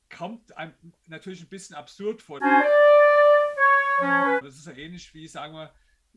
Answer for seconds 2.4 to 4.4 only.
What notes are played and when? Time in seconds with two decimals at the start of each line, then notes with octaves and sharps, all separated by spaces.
2.41 C#4 D4 F#4 C5 G#5
2.60 D5
3.58 C#5
4.01 F3 C#4 C#5
4.24 C#4 B4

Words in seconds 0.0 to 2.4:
kommt einem natürlich ein bisschen absurd vor.